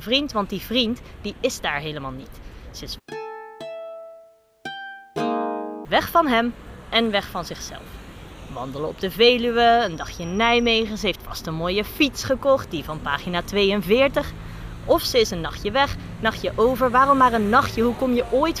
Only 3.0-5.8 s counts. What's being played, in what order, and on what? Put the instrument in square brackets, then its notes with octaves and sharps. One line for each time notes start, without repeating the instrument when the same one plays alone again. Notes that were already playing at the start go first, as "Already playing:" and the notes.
[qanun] A4 G#5
E5
G5
G#3 A#3 D#4 D#5